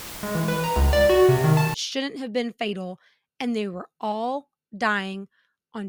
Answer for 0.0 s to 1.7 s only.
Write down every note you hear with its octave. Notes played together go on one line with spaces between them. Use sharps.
G#3
E3
B4
A#5
C#2
D5
F#4
C3
D#3
A5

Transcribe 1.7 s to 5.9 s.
shouldn't have been fatal, and they were all dying on